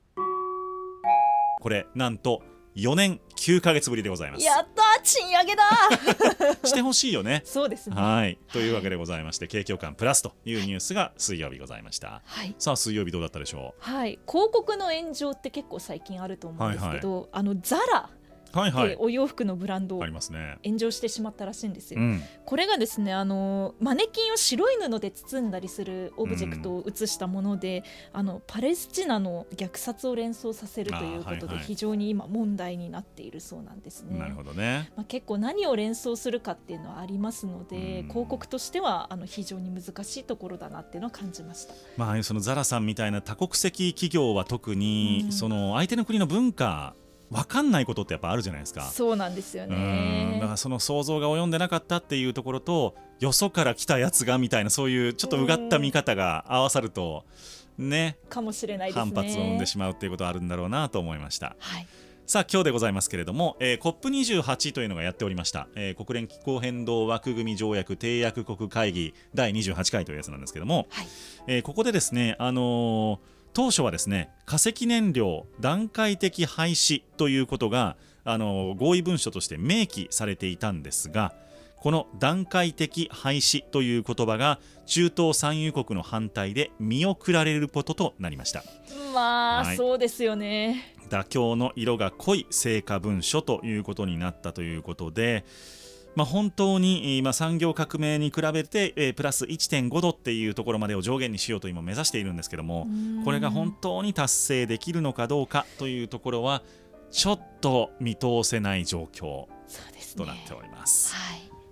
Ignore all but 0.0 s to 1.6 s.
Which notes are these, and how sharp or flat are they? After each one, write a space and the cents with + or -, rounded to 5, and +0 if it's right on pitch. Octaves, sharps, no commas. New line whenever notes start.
F#4 +0 C#6 +45
F5 +5 G#5 -5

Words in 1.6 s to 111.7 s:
これなんと 4年9ヶ月ぶりでございます。やったー賃上げだー。してほしいよね。そうですね。はい。というわけでございまして景況感プラスというニュースが水曜日ございました。はい。さあ水曜日どうだったでしょはい、広告の炎上って結構最近あると思うんですけど、あのザラ。うはいはい。お洋服のブランドありますね。炎上してしまったらしいんですよ。うん。これがですねあのマネキンを白い布で包んだりするオブジェクトを写したもので、あのパレスチナの虐殺を連想させるということで非常に今問題になっているそうなんですね。なるほどね。まあ、結構何を連想するかっていうのはありますので、うん。広告としてはあの非常に難しいところだなっていうのを感じました。まあそのザラさんみたいな多国籍企業は特に、うん。その相手の国の文化わかんないことってやっぱあるじゃないですか。そうなんですようんだねからその想像が及んでなかったっていうところとよそから来たやつがみたいなそういうちょっとうがった見方が合わさるとねかもしれないですね。反発を生んでしまうっていうことはあるんだろうなと思いました。はい さあ今日でございますけれども、えー、COP28 というのがやっておりました、えー国連気候変動枠組条約締約国会議第28回というやつなんですけども、はい えーここでですね、あのー当初はですね化石燃料段階的廃止ということが、あのー合意文書として明記されていたんですがこの段階的廃止という言葉が中東産油国の反対で見送られることとなりましたまあ、はいそうですよね。妥協の色が濃い成果文書ということになったということで、まあ、本当に、えーまあ、産業革命に比べて、えープラス1.5度っていうところまでを上限にしようと今目指しているんですけども これが本当に達成できるのかどうかというところはちょっと見通せない状況。となっております。はい。